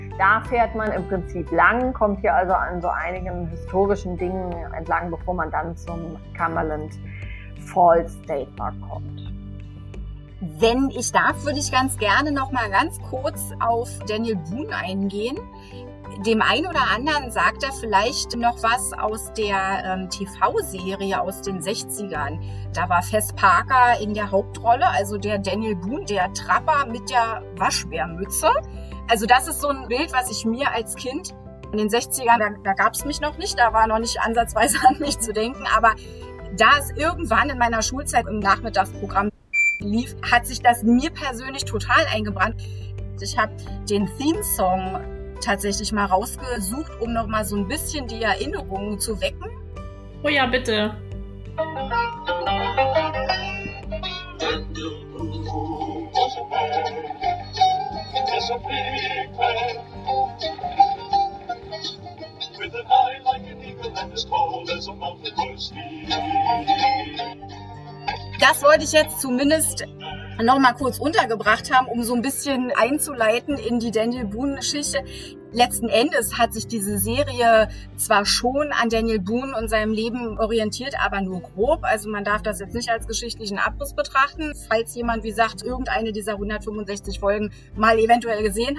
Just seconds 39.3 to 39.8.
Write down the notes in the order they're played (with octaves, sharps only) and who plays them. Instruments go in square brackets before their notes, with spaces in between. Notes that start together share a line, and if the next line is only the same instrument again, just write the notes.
[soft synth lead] D7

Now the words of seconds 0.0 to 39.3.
da fährt man im Prinzip lang, kommt hier also an so einigen historischen Dingen entlang, bevor man dann zum Cumberland Falls State Park kommt. Wenn ich darf, würde ich ganz gerne noch mal ganz kurz auf Daniel Boone eingehen. Dem einen oder anderen sagt er vielleicht noch was aus der ähm, TV-Serie aus den 60ern. Da war Fess Parker in der Hauptrolle, also der Daniel Boone, der Trapper mit der Waschbärmütze. Also das ist so ein Bild, was ich mir als Kind in den 60ern, da, da gab es mich noch nicht, da war noch nicht ansatzweise an mich zu denken, aber da es irgendwann in meiner Schulzeit im Nachmittagsprogramm